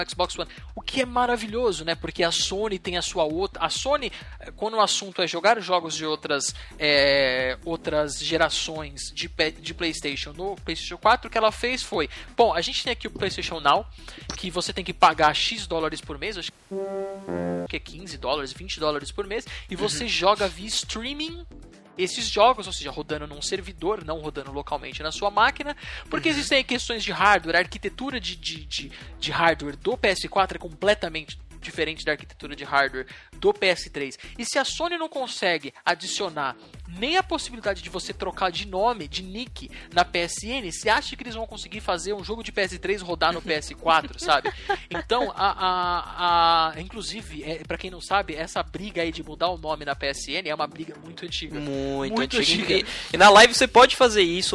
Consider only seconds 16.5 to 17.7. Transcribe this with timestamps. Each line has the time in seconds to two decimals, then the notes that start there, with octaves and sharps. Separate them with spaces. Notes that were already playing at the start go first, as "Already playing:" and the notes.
16.71 G3
17.27 F2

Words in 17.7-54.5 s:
que é 15 dólares, 20 dólares por mês, e você joga via streaming esses jogos, ou seja, rodando num servidor, não rodando localmente na sua máquina, porque existem questões de hardware, a arquitetura de, de, de, de hardware do PS4 é completamente diferente da arquitetura de hardware do PS3. E se a Sony não consegue adicionar nem a possibilidade de você trocar de nome, de nick, na PSN, você acha que eles vão conseguir fazer um jogo de PS3 rodar no PS4, sabe? Então, a, a, a inclusive, é, para quem não sabe, essa briga aí de mudar o nome na PSN é uma briga muito antiga. Muito, Muito antigo. antiga. E, e na live você pode fazer isso